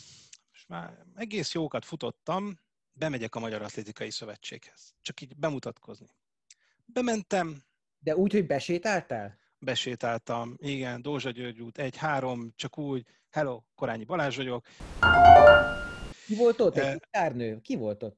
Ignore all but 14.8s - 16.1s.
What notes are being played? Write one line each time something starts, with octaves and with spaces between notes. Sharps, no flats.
F6
F5
F#5
D5
F6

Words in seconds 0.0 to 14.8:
most már egész jókat futottam, bemegyek a Magyar Atlétikai Szövetséghez. Csak így bemutatkozni. Bementem. De úgy, hogy besétáltál? Besétáltam, igen, Dózsa György út, egy-három, csak úgy, hello, Korányi Balázs vagyok.